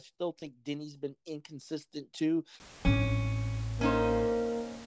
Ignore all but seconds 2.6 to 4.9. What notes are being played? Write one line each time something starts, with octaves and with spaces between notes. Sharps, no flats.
A1 C4 C#4
A#3 C#4 D#4 C5